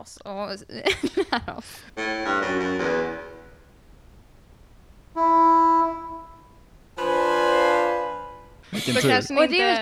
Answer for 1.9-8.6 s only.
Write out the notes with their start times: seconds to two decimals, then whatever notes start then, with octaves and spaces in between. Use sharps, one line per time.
1.97 A2
2.25 G2
2.42 F#2
2.59 F#2
2.79 E2
5.16 E4
6.98 F3 D4 B4 C5 F5 G#5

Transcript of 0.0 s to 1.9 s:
oss. Och, lära oss.